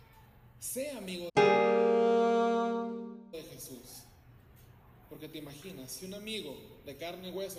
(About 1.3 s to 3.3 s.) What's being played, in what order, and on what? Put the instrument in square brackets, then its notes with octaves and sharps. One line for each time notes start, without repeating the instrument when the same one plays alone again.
[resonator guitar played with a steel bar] G3 G#4 [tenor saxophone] A#3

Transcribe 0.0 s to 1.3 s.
Sé amigo